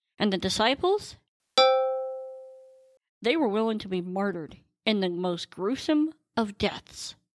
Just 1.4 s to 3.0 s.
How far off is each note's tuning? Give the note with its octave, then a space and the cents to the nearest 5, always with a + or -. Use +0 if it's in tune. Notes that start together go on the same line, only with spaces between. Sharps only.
C5 +0 G5 +0 E6 +0